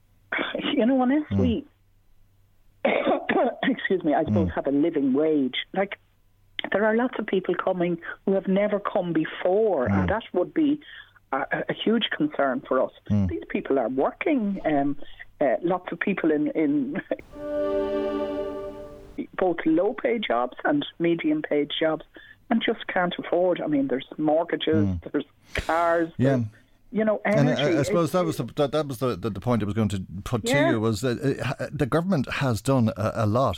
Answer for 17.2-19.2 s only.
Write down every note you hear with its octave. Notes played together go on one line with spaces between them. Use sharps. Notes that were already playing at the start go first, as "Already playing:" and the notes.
A3 D4 G4 D5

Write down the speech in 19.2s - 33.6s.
both low paid jobs and medium paid jobs and just can't afford. I mean, there's mortgages, mm. there's cars. Yeah. There's, you know, energy. And I, I suppose that was the that, was the, the, the, point I was going to put yeah. to you was that it, uh, the government has done a, a, lot.